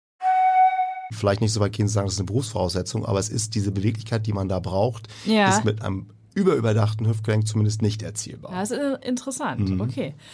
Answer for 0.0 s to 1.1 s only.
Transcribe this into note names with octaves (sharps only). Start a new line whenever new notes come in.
F#5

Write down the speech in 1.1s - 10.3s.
vielleicht nicht so weit gehen zu sagen, das ist eine Berufsvoraussetzung, aber es ist diese Beweglichkeit, die man da braucht, ja. ist mit einem überüberdachten Hüftgelenk zumindest nicht erzielbar. Das ist interessant, mhm. okay.